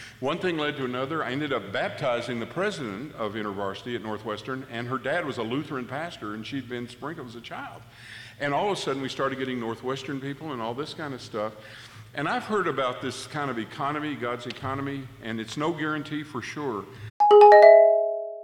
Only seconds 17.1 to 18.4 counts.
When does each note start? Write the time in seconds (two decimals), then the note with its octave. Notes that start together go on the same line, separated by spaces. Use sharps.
17.20 G#5
17.31 G#4
17.41 G#5
17.52 D#5
17.62 E5